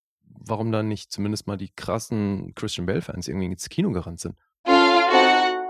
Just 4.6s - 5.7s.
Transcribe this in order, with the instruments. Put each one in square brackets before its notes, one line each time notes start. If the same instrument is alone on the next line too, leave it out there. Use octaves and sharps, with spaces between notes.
[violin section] C#4 F4 A4 F5
C4 D#4 F#4 A4 F#5